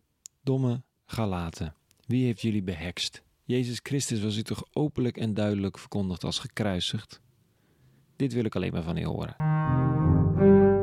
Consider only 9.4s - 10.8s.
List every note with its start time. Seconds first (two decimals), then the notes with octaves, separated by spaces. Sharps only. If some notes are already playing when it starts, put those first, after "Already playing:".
Already playing: D#3
9.66 F1 F2 C3
10.00 G1 F2 C3
10.35 G1 G2 G3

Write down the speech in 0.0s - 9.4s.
Domme Galaten, wie heeft jullie behekst? Jezus Christus was u toch openlijk en duidelijk verkondigd als gekruisigd? Dit wil ik alleen maar van u horen.